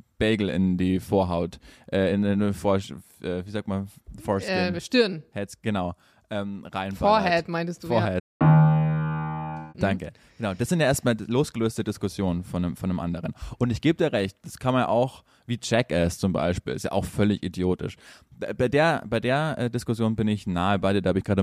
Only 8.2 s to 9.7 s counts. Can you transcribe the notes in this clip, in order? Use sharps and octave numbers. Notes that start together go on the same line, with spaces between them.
D#2